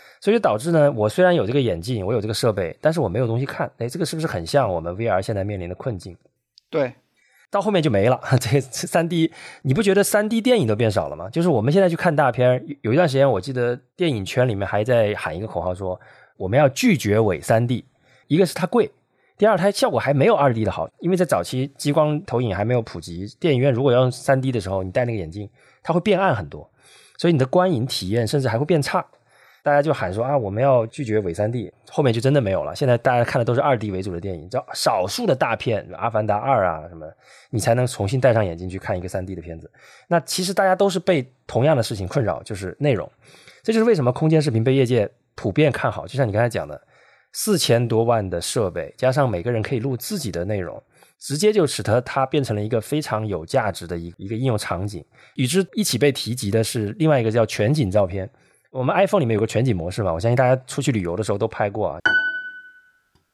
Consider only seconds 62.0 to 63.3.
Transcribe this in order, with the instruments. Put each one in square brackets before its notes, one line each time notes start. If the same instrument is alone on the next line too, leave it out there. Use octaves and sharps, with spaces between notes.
[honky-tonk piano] F#6